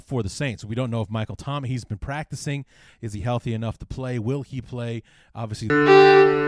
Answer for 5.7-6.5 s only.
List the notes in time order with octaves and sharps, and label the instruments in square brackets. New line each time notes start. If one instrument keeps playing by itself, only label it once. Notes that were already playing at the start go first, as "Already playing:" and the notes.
Already playing: [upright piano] D3
[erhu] G4